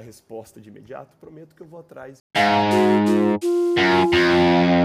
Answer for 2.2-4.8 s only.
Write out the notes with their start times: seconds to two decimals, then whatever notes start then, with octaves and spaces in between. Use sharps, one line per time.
2.36 G#2 F5
2.71 F#4
3.07 F4
3.42 F4
3.77 F#2
4.13 F2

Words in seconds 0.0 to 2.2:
resposta de imediato, prometo que eu vou atrás